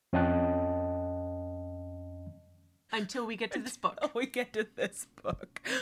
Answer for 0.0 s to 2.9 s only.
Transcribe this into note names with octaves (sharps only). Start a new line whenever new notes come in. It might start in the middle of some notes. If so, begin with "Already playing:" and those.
F2 C#4 D#5 G5 A5 F#6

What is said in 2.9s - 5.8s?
Until we get to this book. we get to this book,